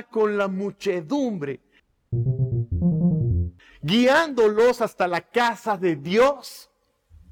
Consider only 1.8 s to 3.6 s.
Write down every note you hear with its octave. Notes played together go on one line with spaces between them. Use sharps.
A#2
C3
C3
A#2
F2
F3
D#3
F3
D#3
A#2
F2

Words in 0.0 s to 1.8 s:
con la muchedumbre,